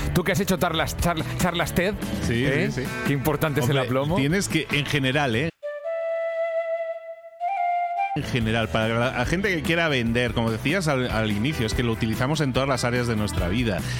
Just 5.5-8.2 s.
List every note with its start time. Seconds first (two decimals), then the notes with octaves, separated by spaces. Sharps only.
5.63 D5
5.84 E5
7.40 F5
7.48 G5
7.57 F5
7.97 G5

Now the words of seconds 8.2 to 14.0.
En general, para la gente que quiera vender, como decías al, al inicio, es que lo utilizamos en todas las áreas de nuestra vida.